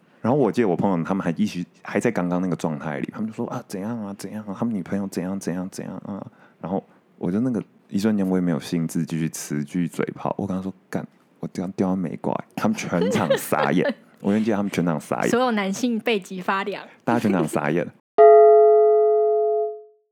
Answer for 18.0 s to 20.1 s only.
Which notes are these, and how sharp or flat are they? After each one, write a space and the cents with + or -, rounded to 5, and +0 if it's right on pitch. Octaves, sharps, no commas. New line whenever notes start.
G#4 +45 F5 -45